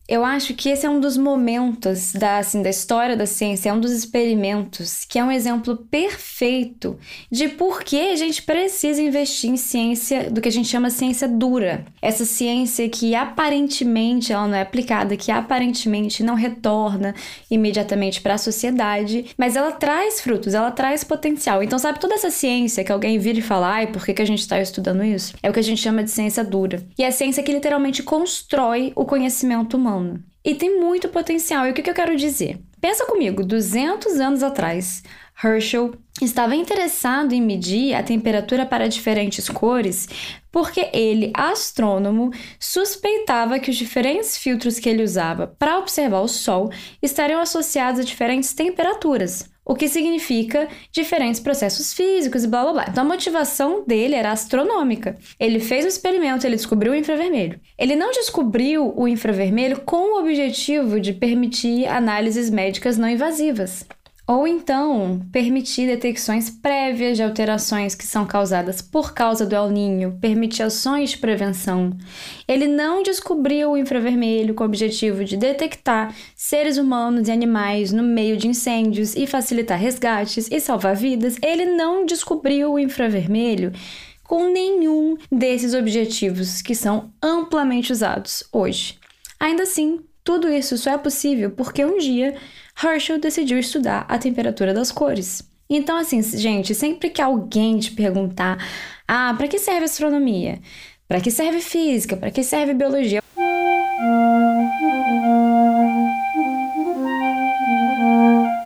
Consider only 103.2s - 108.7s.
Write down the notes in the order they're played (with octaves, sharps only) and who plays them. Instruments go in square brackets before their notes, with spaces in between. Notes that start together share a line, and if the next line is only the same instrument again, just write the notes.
[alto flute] F4 [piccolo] G5
[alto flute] A#3 [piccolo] F5
[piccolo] G5
[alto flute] D#4
C4
A#3
[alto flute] A#3 [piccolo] F5
[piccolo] G5
[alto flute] D#4
C4
D#4
F4
C4
[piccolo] A#5
G5
G5
[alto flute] C4
A#3
A#3
C4
A#3
[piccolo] F5